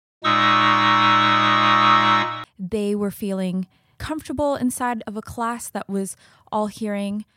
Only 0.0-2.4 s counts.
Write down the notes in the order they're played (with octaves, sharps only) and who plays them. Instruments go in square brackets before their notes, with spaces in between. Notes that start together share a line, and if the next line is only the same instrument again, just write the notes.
[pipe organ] A#2 G#3 D#4 C#6 D#6 E6